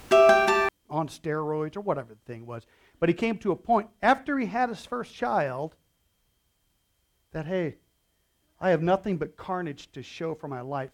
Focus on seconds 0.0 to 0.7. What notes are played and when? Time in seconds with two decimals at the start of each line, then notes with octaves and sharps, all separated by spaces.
0.11 G4 E5
0.29 G5
0.47 G4 A5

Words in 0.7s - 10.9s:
on Steroids, or whatever the thing was. But he came to a point after he had his first child that, hey, I have nothing but carnage to show for my life.